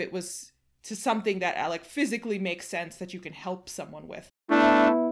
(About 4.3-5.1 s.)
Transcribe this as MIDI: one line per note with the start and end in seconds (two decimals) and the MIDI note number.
4.50 4.91 57
4.50 5.08 59
4.50 4.88 62
4.50 5.08 64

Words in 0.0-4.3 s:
it was to something that uh, like physically makes sense that you can help someone with.